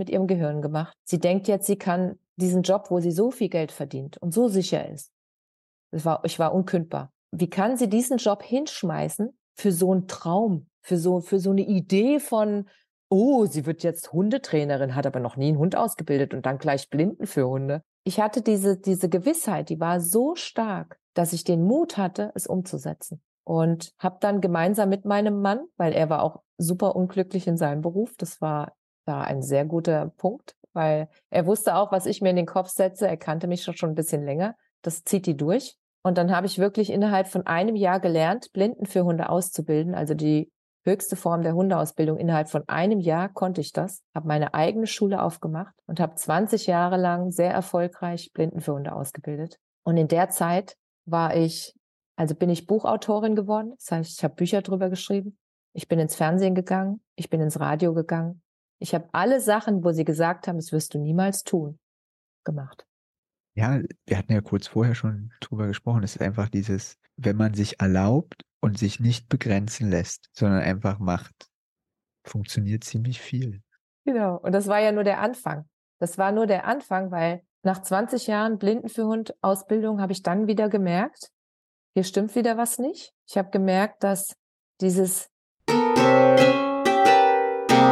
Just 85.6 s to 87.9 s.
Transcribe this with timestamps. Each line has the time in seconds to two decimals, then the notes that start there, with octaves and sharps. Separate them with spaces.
85.68 B3 A4 A#4
85.96 C3 C5 C#5 E5
86.37 C#4 E5 G#5 C6
86.85 G4 E5 G5
87.05 A#4 B4 A5 B5
87.69 C3 G3 A#3 G#4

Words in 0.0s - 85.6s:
mit ihrem Gehirn gemacht. Sie denkt jetzt, sie kann diesen Job, wo sie so viel Geld verdient und so sicher ist. Das war, ich war unkündbar. Wie kann sie diesen Job hinschmeißen für so einen Traum, für so, für so eine Idee von, oh, sie wird jetzt Hundetrainerin, hat aber noch nie einen Hund ausgebildet und dann gleich Blinden für Hunde. Ich hatte diese, diese Gewissheit, die war so stark, dass ich den Mut hatte, es umzusetzen. Und habe dann gemeinsam mit meinem Mann, weil er war auch super unglücklich in seinem Beruf, das war da ein sehr guter Punkt, weil er wusste auch, was ich mir in den Kopf setze. Er kannte mich schon, schon ein bisschen länger. Das zieht die durch. Und dann habe ich wirklich innerhalb von einem Jahr gelernt, Blinden für Hunde auszubilden, also die höchste Form der Hundeausbildung. Innerhalb von einem Jahr konnte ich das, habe meine eigene Schule aufgemacht und habe 20 Jahre lang sehr erfolgreich Blinden für Hunde ausgebildet. Und in der Zeit war ich, also bin ich Buchautorin geworden. Das heißt, ich habe Bücher drüber geschrieben. Ich bin ins Fernsehen gegangen. Ich bin ins Radio gegangen. Ich habe alle Sachen, wo sie gesagt haben, das wirst du niemals tun, gemacht. Ja, wir hatten ja kurz vorher schon drüber gesprochen. Es ist einfach dieses, wenn man sich erlaubt und sich nicht begrenzen lässt, sondern einfach macht, funktioniert ziemlich viel. Genau. Und das war ja nur der Anfang. Das war nur der Anfang, weil nach 20 Jahren Blinden für Hund Ausbildung habe ich dann wieder gemerkt, hier stimmt wieder was nicht. Ich habe gemerkt, dass dieses